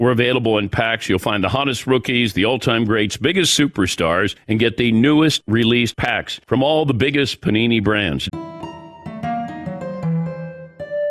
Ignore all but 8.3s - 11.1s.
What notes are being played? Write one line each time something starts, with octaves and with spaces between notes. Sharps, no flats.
E4
A#5
A3
A#3
D#4
F#3
C5
E3
C5
D5